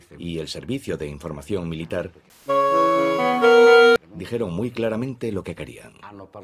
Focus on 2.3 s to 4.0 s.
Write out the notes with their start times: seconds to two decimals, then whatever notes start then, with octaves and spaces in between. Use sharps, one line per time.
2.48 C#3 C#5
2.71 E3
2.95 C#3
3.18 B3
3.42 B3 A#4
3.65 B3